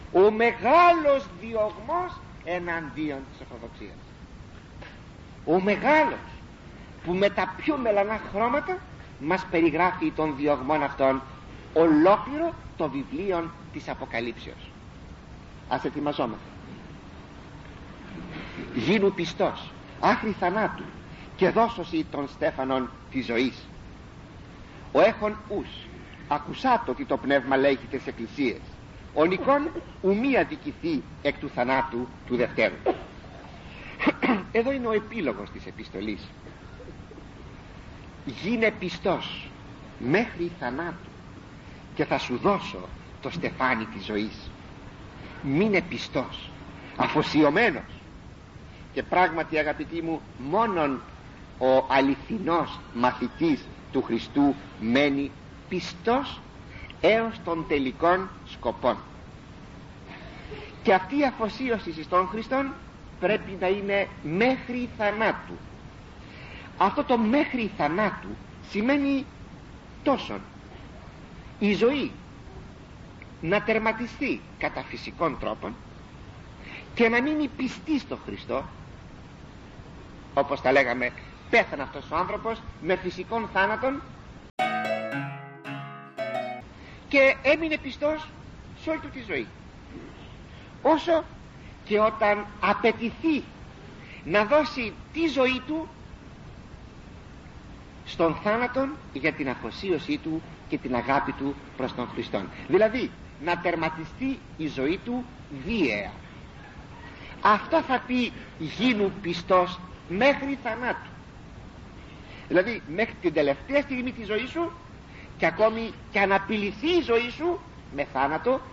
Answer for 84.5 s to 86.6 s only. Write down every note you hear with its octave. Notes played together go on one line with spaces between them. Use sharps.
A2 E3 A3 D#5 F#5
C#5 E5
C#3 E3
C#3 E3 G#3
B2 A3 C#5 E5
D#5 F#5